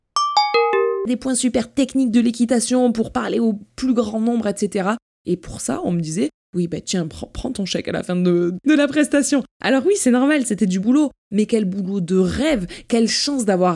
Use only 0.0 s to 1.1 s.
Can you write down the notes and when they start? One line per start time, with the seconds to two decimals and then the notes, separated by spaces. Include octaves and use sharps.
0.16 D6
0.37 G#5
0.54 A#4
0.73 G4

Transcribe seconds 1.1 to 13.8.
des points super techniques de l'équitation pour parler au plus grand nombre, etc. Et pour ça, on me disait, oui, bah tiens, prends, ton chèque à la fin de la prestation. Alors oui, c'est normal, c'était du boulot, mais quel boulot de rêve, quelle chance d'avoir